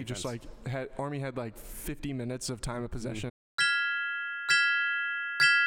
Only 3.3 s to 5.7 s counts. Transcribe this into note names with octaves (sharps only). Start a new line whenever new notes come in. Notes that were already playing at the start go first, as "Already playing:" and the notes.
F6 G#6 B6 E7 G7
F6 G#6 B6 E7 G7
F6 G#6 B6 E7 G7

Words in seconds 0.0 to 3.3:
just like had, Army had like 50 minutes of time of possession